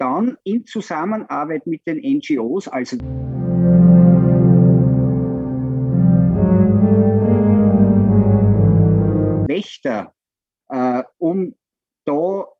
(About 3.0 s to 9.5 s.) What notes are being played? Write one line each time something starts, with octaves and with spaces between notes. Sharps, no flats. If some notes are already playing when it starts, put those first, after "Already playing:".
Already playing: D2 C3
F3 G3
F3 G3
G#1 G2 F#3 G#3
G3 A3
G#3 A#3
G3 A3
F#3 G#3
D3 E3
D#3 F3